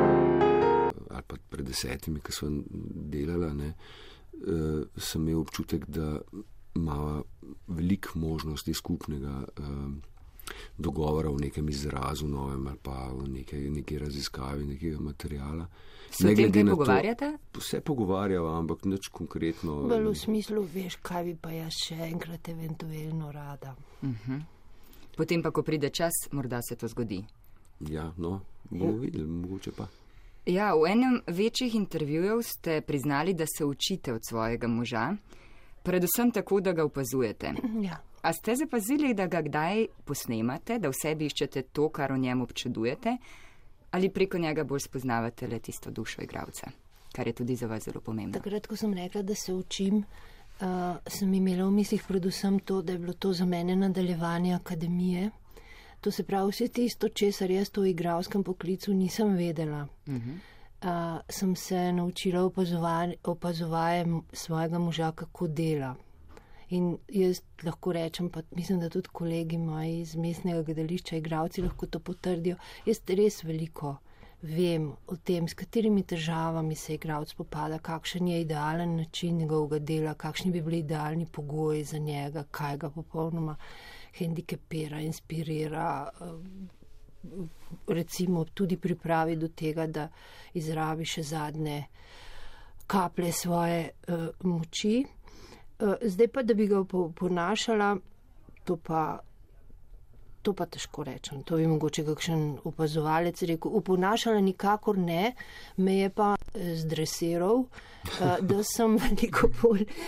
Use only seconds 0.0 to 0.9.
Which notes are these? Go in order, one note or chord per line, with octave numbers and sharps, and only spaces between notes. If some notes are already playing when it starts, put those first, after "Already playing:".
Already playing: D2 D3 F3 G#3 C4 G4
G#4
A#4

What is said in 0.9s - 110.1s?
ali pa pred desetimi, ko smo delala, ne, uh, sem imel občutek, da ima veliko možnosti skupnega. Um, dogovora v nekem izrazu novem ali pa v neki, neki raziskavi nekega materijala. Se ne glede na to, pogovarjate? Se pogovarjamo, ampak nič konkretno. Bolj v smislu, veš, kaj bi pa jaz še enkrat eventualno rada. Uh mhm. -huh. Potem pa, ko pride čas, morda se to zgodi. Ja, no, bomo videli, mogoče pa. Ja, v enem večjih intervjujev ste priznali, da se učite od svojega moža, predvsem tako, da ga opazujete. Ja. A ste zapazili, da ga kdaj posnemate, da v sebi iščete to, kar v njem občudujete, ali preko njega bolj spoznavate le tisto dušo igravca, kar je tudi za vas zelo pomembno? Takrat, ko sem rekla, da se učim, uh, sem imela v mislih predvsem to, da je bilo to za mene nadaljevanje akademije. To se pravi, vse tisto, česar jaz v igravskem poklicu nisem vedela. Uh -huh. uh, sem se naučila opazovati svojega moža, kako dela. In jaz lahko rečem, pa mislim, da tudi kolegi moji iz mestnega gledališča, igravci lahko to potrdijo. Jaz res veliko vem o tem, s katerimi težavami se igravc spopada, kakšen je idealen način njegovega dela, kakšni bi bili idealni pogoji za njega, kaj ga popolnoma hendikepira, inspirira, eh, recimo tudi pripravi do tega, da izrabi še zadnje kaplje svoje uh, moči. Uh, zdaj pa, da bi ga ponašala, to pa To pa težko rečem. To bi mogoče kakšen opazovalec rekel. Uponašala nikakor ne, me je pa eh, zdresiral, eh, da sem veliko bolj,